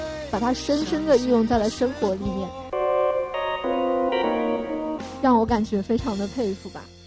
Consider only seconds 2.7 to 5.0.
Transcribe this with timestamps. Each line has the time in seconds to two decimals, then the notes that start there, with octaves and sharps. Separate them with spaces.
2.73 F#4 C5 D5
3.34 C#5 D#5 A#5
3.64 C4 F4 B4
4.12 F#4 A#4 G5 A#5 B5
4.24 A#3 D#4 C#5
4.69 D#4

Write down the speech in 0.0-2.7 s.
把它深深的运用在了生活里面，